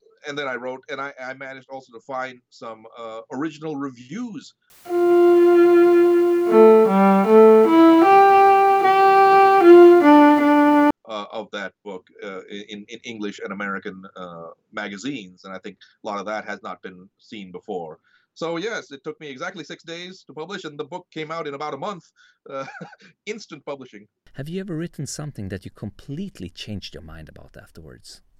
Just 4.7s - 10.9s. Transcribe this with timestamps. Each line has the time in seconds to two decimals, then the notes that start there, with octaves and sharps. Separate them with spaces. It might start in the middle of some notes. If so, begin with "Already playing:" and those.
4.91 F4
6.48 A3
6.88 G3
7.26 A3
7.66 E4
8.06 G4
8.84 G4
9.63 F4
10.04 D4
10.43 D4